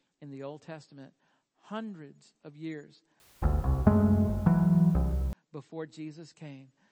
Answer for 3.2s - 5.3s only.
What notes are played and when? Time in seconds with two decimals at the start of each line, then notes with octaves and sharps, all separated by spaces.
3.42 G1 D2
3.64 C2
3.86 F#2 G#3 A3
4.27 G1
4.46 E3 F#3
4.95 C2